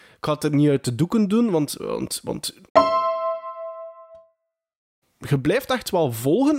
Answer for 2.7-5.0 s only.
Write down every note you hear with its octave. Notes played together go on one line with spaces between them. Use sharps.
E5 C6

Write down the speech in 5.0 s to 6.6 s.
je blijft echt wel volgen.